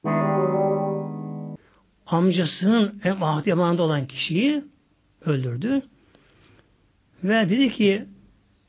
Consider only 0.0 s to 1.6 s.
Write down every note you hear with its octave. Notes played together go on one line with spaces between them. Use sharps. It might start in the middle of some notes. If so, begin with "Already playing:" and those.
D#3 E3 G#3 B3 D4
G3
F#3
G3
G3